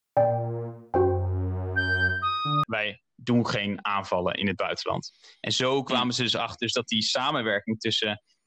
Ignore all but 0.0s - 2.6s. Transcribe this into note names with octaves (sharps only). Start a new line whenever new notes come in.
A#2 D5 G5
F#2 F#4 C5 G5
G6
D#6
D3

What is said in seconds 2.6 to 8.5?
wij doen geen aanvallen in het buitenland. En zo kwamen ze dus achter dus dat die samenwerking tussen